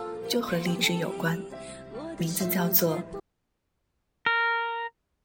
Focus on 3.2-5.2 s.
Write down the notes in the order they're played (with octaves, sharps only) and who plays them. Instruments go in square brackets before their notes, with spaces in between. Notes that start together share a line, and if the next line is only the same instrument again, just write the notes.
[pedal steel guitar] A#4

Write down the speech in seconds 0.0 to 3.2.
就和荔枝有关，名字叫做